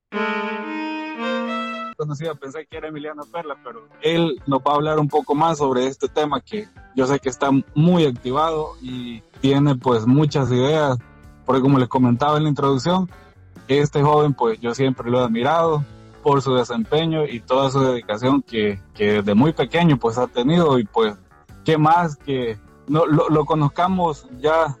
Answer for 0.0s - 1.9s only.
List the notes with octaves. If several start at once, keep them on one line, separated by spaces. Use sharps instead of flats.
G#3 A3
D#4
A#3 C5
E5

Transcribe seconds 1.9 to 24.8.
conocía, pensé que era Emiliano Perla, pero él nos va a hablar un poco más sobre este tema que yo sé que está muy activado y tiene pues muchas ideas, porque como les comentaba en la introducción, este joven pues yo siempre lo he admirado por su desempeño y toda su dedicación que, que desde muy pequeño pues ha tenido y pues qué más que no, lo, conozcamos ya